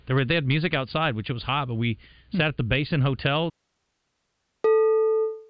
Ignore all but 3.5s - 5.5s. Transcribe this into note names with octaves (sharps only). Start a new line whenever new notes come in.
A4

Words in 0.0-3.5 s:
There were they had music outside, which it was hot, but we sat at the Basin Hotel.